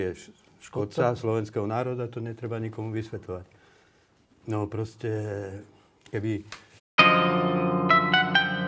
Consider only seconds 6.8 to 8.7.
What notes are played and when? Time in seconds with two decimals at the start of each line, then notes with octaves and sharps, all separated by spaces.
6.99 F#2 D3 F3 D#5
7.90 E5
8.14 F#5
8.35 G5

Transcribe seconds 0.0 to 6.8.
je škodca slovenského národa, to netreba nikomu vysvetľovať. No proste, keby,